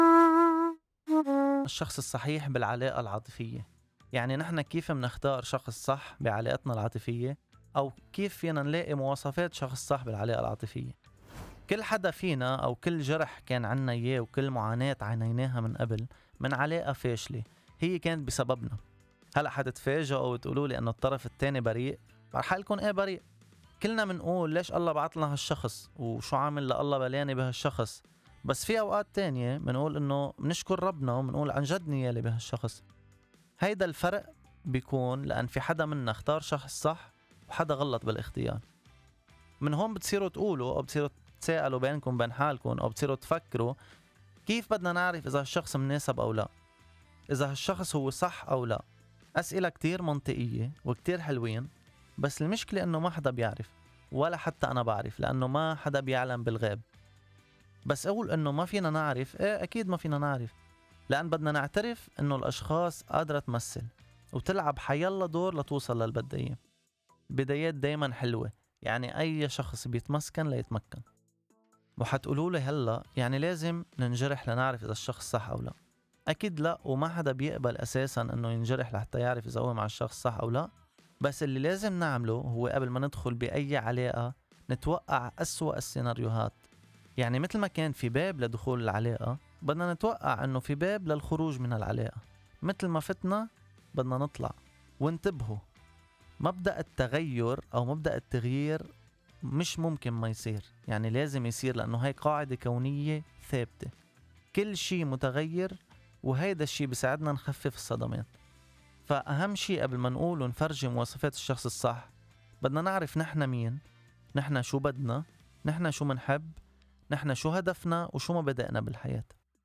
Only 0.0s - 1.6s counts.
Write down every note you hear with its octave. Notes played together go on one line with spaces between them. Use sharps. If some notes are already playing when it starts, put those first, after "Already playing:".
Already playing: E4
D#4
C#4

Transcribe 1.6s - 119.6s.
الشخص الصحيح بالعلاقة العاطفية. يعني نحن كيف منختار شخص صح بعلاقتنا العاطفية؟ أو كيف فينا نلاقي مواصفات شخص صح بالعلاقة العاطفية؟ كل حدا فينا أو كل جرح كان عنا إياه وكل معاناة عانيناها من قبل من علاقة فاشلة هي كانت بسببنا. هلأ حتتفاجئوا وتقولوا لي انه الطرف الثاني بريء؟ رح لكم إيه بريء؟ كلنا بنقول ليش الله بعت لنا هالشخص؟ وشو عامل لله بلاني بهالشخص؟ بس في أوقات تانية بنقول إنه بنشكر ربنا وبنقول عن جد نيالي بهالشخص. هيدا الفرق بيكون لأن في حدا منا اختار شخص صح وحدا غلط بالاختيار. من هون بتصيروا تقولوا أو بتصيروا تسألوا بينكم بين حالكم أو بتصيروا تفكروا كيف بدنا نعرف إذا الشخص مناسب أو لا؟ إذا هالشخص هو صح أو لا؟ أسئلة كتير منطقية وكتير حلوين بس المشكلة إنه ما حدا بيعرف ولا حتى أنا بعرف لأنه ما حدا بيعلم بالغيب. بس أقول إنه ما فينا نعرف إيه أكيد ما فينا نعرف لأن بدنا نعترف إنه الأشخاص قادرة تمثل وتلعب حيلا دور لتوصل للبداية بدايات دايما حلوة يعني أي شخص بيتمسكن ليتمكن. وحتقولوا لي هلأ يعني لازم ننجرح لنعرف إذا الشخص صح أو لا. أكيد لأ وما حدا بيقبل أساسا إنه ينجرح لحتى يعرف إذا هو مع الشخص صح أو لا. بس اللي لازم نعمله هو قبل ما ندخل بأي علاقة نتوقع أسوأ السيناريوهات. يعني مثل ما كان في باب لدخول العلاقة بدنا نتوقع إنه في باب للخروج من العلاقة. مثل ما فتنا بدنا نطلع وانتبهوا. مبدأ التغير أو مبدأ التغيير مش ممكن ما يصير. يعني لازم يصير لأنه هي قاعدة كونية ثابتة. كل شيء متغير وهيدا الشيء بيساعدنا نخفف الصدمات. فأهم شيء قبل ما نقول ونفرجي مواصفات الشخص الصح بدنا نعرف نحن مين نحن شو بدنا نحن شو منحب نحن شو هدفنا وشو مبادئنا بالحياة.